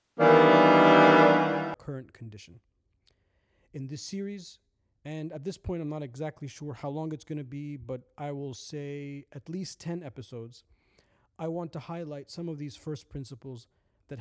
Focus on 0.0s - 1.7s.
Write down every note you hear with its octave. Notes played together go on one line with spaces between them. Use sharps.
D#3 E3 G3 A#3 B3 D4